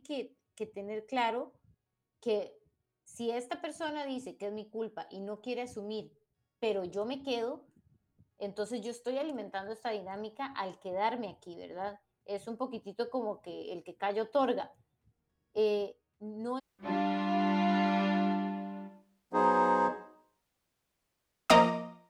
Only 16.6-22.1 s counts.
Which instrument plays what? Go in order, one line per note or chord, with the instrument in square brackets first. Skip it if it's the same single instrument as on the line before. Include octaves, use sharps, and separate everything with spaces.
[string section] G3 D4 F4
[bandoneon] F#3 B3 D#4 G#4 C5
[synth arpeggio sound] F3 A#3 D#5 A#5 D6